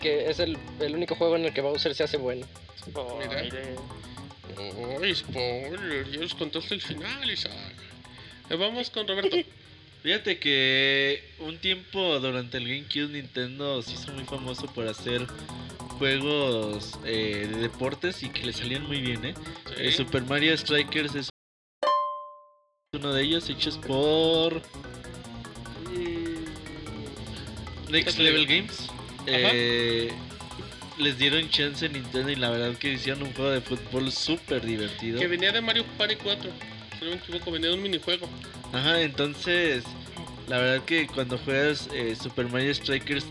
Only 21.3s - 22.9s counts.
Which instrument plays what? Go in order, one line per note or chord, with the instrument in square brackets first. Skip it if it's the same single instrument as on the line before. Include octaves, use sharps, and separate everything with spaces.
[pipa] D5 C6